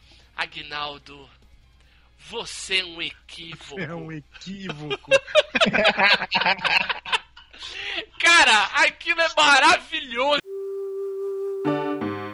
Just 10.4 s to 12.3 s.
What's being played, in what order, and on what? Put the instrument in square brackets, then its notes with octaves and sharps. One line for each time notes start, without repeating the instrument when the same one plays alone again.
[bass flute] G4
[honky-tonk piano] D3 A4 D5
G#2